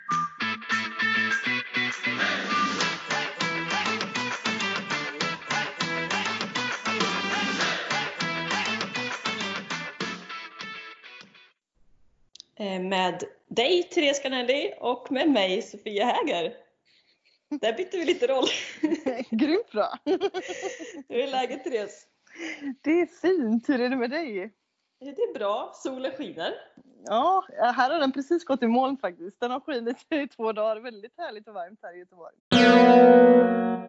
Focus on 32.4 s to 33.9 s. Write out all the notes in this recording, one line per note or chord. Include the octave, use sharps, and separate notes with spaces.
F#3 A#3 B3